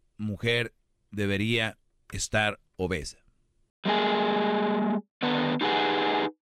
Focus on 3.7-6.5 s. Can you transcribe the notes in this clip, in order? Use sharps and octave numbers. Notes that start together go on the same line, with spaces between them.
G3 G#3 A#3 G#4
D3 D#3 B3 B4
D#4 G4 G#4 B4 F#5